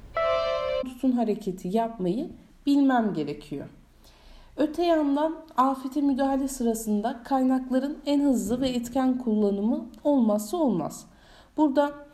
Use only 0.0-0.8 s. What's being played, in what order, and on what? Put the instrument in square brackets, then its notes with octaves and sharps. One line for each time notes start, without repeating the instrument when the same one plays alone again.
[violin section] C5 D5 [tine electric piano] E5